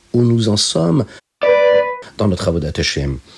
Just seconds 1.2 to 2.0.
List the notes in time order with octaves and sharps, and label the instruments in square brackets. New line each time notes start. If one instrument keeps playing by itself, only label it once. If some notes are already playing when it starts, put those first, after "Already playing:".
[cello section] B4 [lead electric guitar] D5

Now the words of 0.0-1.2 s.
où nous en sommes